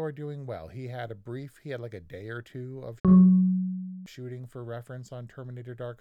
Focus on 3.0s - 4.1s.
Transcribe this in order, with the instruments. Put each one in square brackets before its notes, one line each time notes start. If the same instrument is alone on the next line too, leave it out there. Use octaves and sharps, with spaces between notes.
[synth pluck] F#3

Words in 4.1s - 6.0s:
shooting for reference on Terminator Dark